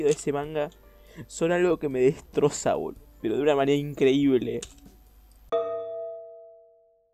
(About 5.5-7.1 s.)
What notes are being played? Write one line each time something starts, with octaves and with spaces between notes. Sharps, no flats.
A#4 E5 D#6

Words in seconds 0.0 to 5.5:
de ese manga son algo que me destroza, boludo. Pero de una manera increíble.